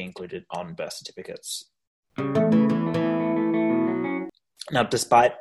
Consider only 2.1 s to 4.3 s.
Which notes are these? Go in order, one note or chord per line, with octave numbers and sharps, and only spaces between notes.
C#3 G3
E2 A3
C#3 E3
E2 E3
A3
E3
E2
A3
A3
A3
B2
F#3
C#4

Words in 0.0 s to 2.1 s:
included on birth certificates.